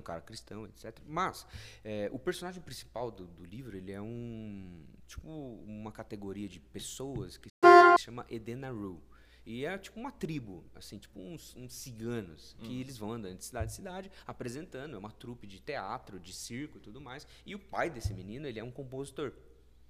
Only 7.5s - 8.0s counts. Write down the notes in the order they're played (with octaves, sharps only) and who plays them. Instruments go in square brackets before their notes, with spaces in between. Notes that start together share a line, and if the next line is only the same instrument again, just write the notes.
[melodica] F4 [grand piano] G4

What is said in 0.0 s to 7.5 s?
cara cristão, etc. Mas é, o personagem principal do, do livro ele é um tipo uma categoria de pessoas que